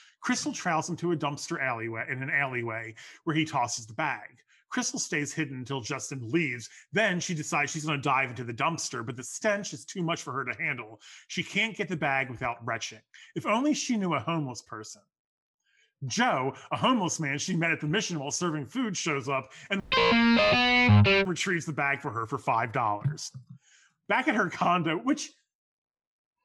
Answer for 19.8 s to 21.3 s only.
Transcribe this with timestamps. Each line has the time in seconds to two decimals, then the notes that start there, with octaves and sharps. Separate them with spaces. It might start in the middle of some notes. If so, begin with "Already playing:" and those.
19.93 A#4 C5
20.12 A#3
20.37 C5 D#5
20.53 B3
20.89 G#2
21.06 G3